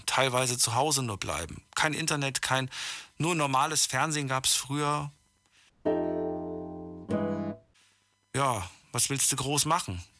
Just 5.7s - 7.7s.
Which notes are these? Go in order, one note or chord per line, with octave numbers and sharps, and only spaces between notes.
F2 D#4 G4 A4 E5 G5
G2 A#2 E3 G#3 D#5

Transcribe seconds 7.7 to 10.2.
Ja, was willst du groß machen?